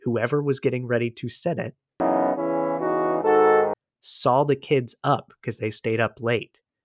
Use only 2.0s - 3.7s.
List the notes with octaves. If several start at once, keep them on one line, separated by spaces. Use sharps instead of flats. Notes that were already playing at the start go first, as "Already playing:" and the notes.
Already playing: F#2 C#3 E3 B3 D#4
E2 C#3 E3 C#4 E4
D#4 F#4
G#2 D#3 F#4 A4